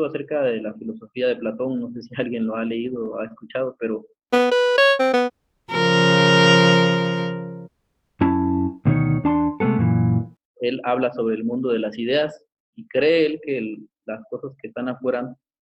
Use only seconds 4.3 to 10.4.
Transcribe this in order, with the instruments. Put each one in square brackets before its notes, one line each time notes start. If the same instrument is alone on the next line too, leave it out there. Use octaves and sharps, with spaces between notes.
[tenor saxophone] B3
B4
C#5
C4
B3
[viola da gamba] C#3 F3 A#4
[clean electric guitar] F#2 C#4 E4 A5
D2 B2 D#3 D#4 C#5
E2 D4 A5 C6
C3 G#3 A3 B3 A4
F#2 A#2 D#3 E3